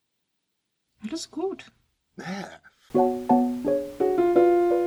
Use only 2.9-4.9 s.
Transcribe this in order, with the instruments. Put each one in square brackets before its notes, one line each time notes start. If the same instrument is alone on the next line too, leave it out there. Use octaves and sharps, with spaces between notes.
[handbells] B3 F#4 C#5 F#5 A5
B3 F#4 C#5 F#5 A5
D4 G#4 C#5
[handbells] D4 G#4 C#5 [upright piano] F#4
[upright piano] F4
[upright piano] F4 [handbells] F#4 B4 D5
[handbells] B4 D5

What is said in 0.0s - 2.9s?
Alles gut. Äh,